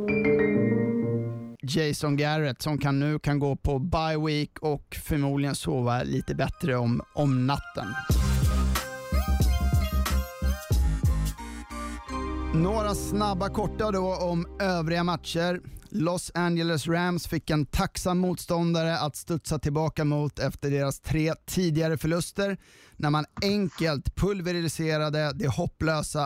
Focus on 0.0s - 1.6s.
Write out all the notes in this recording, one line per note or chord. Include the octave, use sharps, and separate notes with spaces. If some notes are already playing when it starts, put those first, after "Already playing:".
Already playing: G#3
D3 D7
D3 C7
G#3 A#6
A#2
A#3
A#3
A#2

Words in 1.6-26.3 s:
Jason Garrett som kan nu kan gå på bye week och förmodligen sova lite bättre om, om natten. Några snabba korta då om övriga matcher. Los Angeles Rams fick en tacksam motståndare att studsa tillbaka mot efter deras tre tidigare förluster när man enkelt pulveriserade det hopplösa